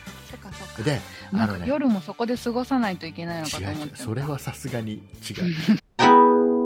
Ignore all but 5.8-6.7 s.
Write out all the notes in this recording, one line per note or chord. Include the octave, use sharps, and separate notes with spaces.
B3 E4 G#4 B4 G5 A#5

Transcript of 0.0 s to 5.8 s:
そっかそっか。であのね。か夜もそこで過ごさないといけないのかと思ってた。それはさすがに違